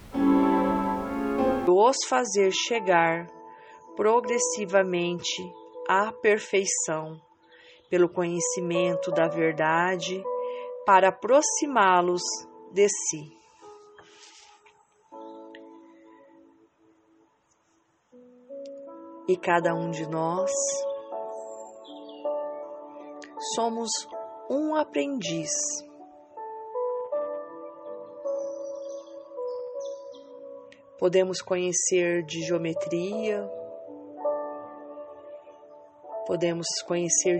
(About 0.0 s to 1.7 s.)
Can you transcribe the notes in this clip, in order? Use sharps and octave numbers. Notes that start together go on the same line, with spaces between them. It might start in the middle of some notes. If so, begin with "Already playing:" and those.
G3 C4 C#4 E4 A4 C#5
A3 C#4 F4 G#4 C#5
C4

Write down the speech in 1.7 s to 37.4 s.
os fazer chegar progressivamente à perfeição, pelo conhecimento da verdade, para aproximá-los de si. E cada um de nós somos um aprendiz. Podemos conhecer de geometria, podemos conhecer